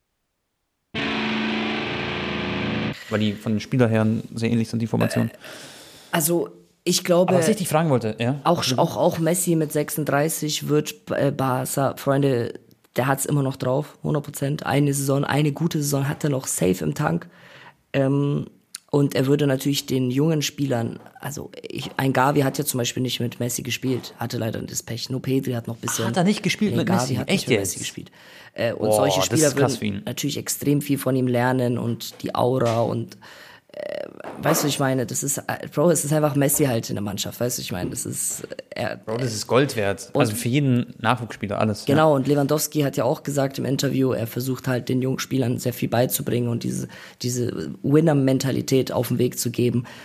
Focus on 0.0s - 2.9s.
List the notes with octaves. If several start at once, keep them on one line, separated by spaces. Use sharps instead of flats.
C#3 A3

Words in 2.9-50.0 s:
Weil die von den Spieler her sehr ähnlich sind, die Formationen. Äh, also, ich glaube. Aber was ich dich fragen wollte, ja. Auch, auch, auch Messi mit 36 wird äh, Barca, Freunde, der hat es immer noch drauf, 100 Prozent. Eine Saison, eine gute Saison hat er noch safe im Tank. Ähm, und er würde natürlich den jungen Spielern, also ich, ein Gavi hat ja zum Beispiel nicht mit Messi gespielt, hatte leider das Pech. Nur Pedri hat noch ein bisschen. Hat er nicht gespielt nee, mit Gavi Messi? Hat Echt nicht mit Messi gespielt. Äh, und Boah, solche Spieler würden natürlich extrem viel von ihm lernen und die Aura und äh, weißt du, ich meine, das ist, äh, Bro, es ist einfach Messi halt in der Mannschaft, weißt du, ich meine, das ist, äh, er, Bro, das ist Gold wert. Also für jeden Nachwuchsspieler alles. Genau, ja. und Lewandowski hat ja auch gesagt im Interview, er versucht halt den jungen Spielern sehr viel beizubringen und diese, diese Winner-Mentalität auf den Weg zu geben.